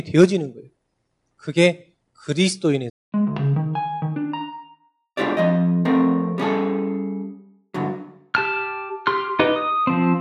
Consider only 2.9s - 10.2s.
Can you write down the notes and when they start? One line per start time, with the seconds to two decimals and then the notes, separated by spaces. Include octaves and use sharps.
3.14 G#3
3.27 D2
3.39 C#3
3.56 D#3
3.75 G#5
4.02 D#3
4.16 D4
4.33 A#5
5.17 G#3 D4 F4 G4 C#5 D5
5.37 F2 F3 D#5
5.85 F2 A3 C4 A#4
6.38 G3 C#4 G#4 A4
7.74 G2 D3 F#3
8.35 G4 A5 F6
9.07 G4 C6 F6
9.39 D#4 G4 B4 D#5
9.56 D#6
9.87 F3 C4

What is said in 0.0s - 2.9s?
되어지는 거예요. 그게 그리스도인의